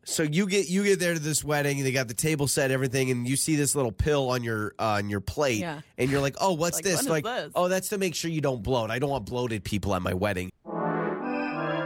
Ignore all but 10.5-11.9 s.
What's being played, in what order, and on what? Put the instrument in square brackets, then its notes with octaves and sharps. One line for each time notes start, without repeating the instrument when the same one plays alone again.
[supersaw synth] E3 F3 G#3 A3 D4 F#4
B3 D4 G5 D#7 E7
D#3 E4 C5 D5 F6 G#6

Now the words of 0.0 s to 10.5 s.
So you get you get there to this wedding, they got the table set, everything, and you see this little pill on your uh, on your plate, Yeah. and you're like, "Oh, what's Like, this?" like, this? "Oh, that's to make sure you don't bloat. I don't want bloated people at my wedding.